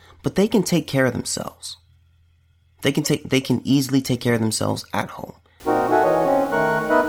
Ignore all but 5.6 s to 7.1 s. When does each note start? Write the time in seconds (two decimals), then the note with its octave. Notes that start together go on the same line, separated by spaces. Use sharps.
5.67 A#2 C4 D#4 F#4 A#4
5.91 F#4 A4 E5 F#5 G#5
6.04 E3 C#5 D#5
6.26 C4 C#4
6.52 D#3 A3 A#4 C#6 F#6
6.90 B3 D#4 B4 D#5 E5 F#6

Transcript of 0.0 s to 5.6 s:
but they can take care of themselves. They can take, they can easily take care of themselves at home.